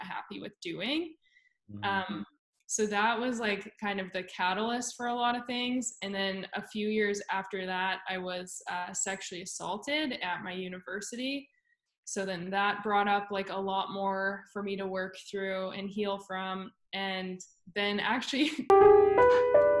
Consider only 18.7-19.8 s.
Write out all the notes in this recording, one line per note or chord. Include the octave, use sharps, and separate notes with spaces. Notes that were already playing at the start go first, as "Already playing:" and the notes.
Already playing: G4 G#4
G#4
B4
D5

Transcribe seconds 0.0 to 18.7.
happy with doing Mm-hmm. Um, so that was like kind of the catalyst for a lot of things. And then a few years after that, I was uh, sexually assaulted at my university. So then that brought up like a lot more for me to work through and heal from. And then actually,